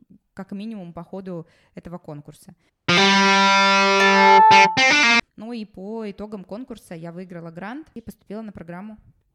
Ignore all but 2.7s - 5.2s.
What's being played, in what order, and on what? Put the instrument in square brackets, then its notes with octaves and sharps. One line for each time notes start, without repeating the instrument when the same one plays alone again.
[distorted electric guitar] F3
[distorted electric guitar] G3 [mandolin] G4
[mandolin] A4
[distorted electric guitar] G3
C4
D4
A#3